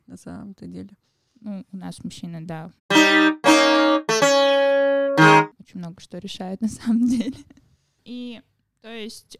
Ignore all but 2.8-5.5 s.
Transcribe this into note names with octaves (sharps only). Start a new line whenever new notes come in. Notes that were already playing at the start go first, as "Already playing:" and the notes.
G3 D#4
A#3 C#4 D#4
A3
C#4
D#3 G#3